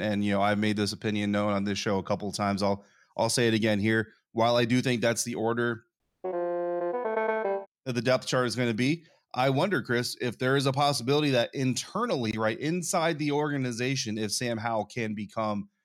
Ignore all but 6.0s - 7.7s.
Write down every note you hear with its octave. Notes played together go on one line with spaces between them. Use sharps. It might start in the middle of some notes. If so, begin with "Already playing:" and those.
F#3
F3
F3
B3
A3
A3
A3
G3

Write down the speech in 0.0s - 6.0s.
and you know, I've made this opinion known on this show a couple of times. I'll I'll say it again here. While I do think that's the order